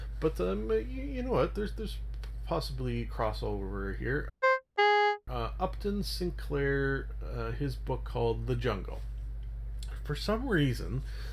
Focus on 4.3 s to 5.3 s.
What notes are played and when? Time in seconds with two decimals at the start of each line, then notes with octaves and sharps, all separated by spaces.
4.43 C5
4.78 G#4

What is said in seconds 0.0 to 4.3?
But um, you, you know what? There's there's possibly crossover here.